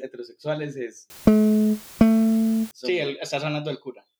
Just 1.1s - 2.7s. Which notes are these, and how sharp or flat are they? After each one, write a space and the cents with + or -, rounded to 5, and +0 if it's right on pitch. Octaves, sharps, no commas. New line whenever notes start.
A3 -45
A3 +20